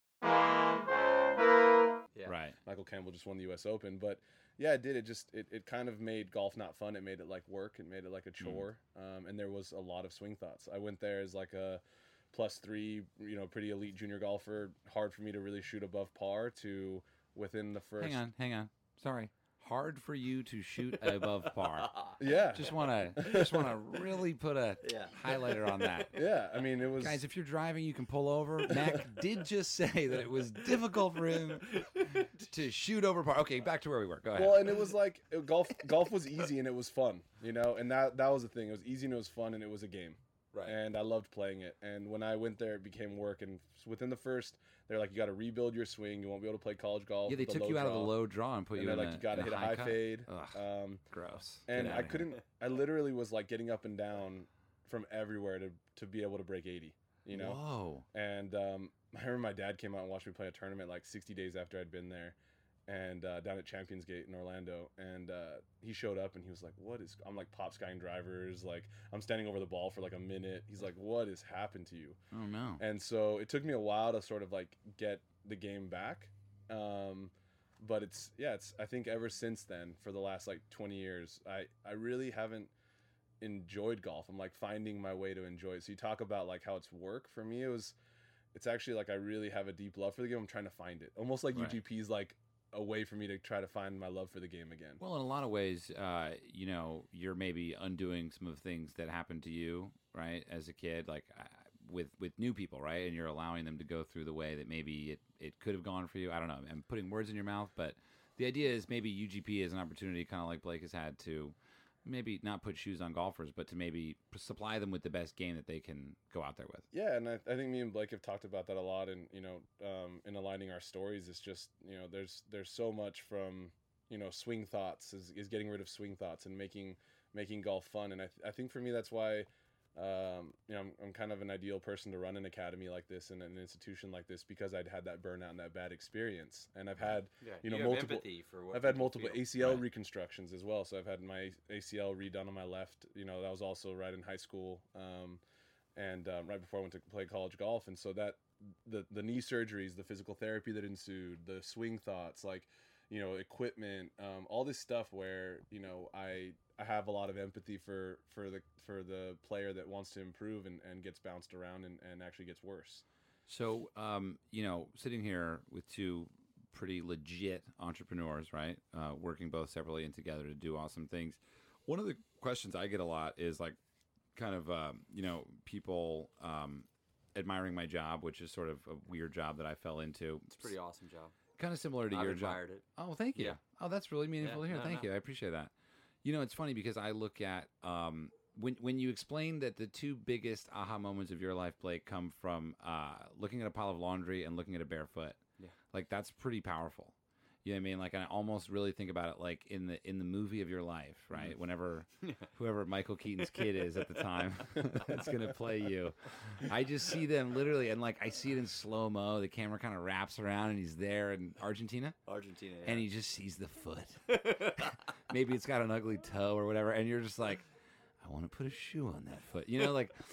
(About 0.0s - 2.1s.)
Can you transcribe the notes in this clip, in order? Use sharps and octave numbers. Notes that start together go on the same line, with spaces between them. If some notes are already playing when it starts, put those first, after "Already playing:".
E3 G#3 A#3
C#2 C5
A#3 E4 A#4 B4